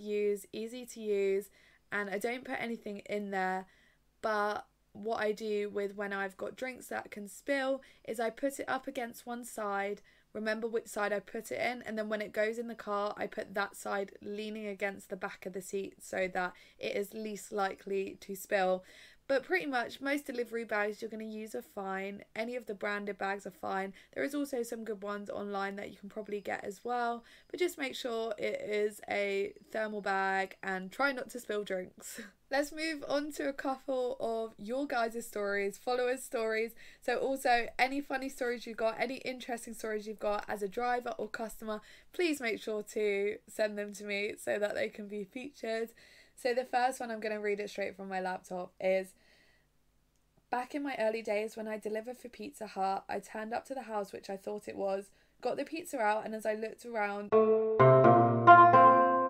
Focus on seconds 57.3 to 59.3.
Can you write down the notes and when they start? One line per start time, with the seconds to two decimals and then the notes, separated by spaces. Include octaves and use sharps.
57.32 A3
57.80 C3
58.04 A#2
58.47 F4
58.73 C4